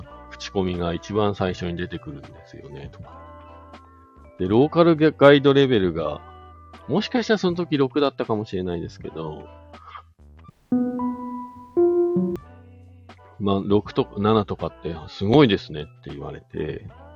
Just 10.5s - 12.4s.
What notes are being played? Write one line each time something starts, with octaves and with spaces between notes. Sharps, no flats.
B3
B5
F4
F#3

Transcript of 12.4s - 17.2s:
まあ、6とか7とかってすごいですねって言われて、